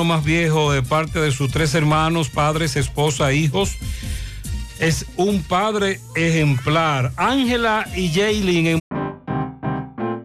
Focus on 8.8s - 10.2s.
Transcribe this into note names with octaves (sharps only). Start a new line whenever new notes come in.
G1 F2 D3 G3 C4
D2 C3 D#3 G3 C4
D2 C3 D#3 G3 C4
A#2 A3 C4 F4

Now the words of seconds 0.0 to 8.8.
más viejo de parte de sus tres hermanos, padres, esposa, hijos es un padre ejemplar. Ángela y Jaylin en